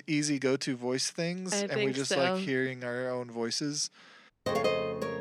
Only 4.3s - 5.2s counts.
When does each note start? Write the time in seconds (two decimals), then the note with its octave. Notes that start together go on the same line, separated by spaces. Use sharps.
4.46 F2 C#3 A3 C5 D#5
4.55 C#5 F5
4.64 C5 D#5
5.02 A#4 C#5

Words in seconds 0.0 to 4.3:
easy go-to voice things, I and we just so. like hearing our own voices.